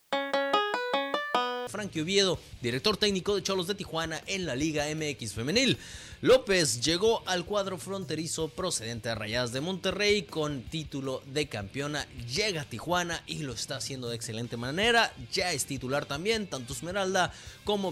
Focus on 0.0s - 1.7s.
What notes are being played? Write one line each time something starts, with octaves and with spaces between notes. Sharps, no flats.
C#4
C#4
G#4
B4
C#4
D5
B3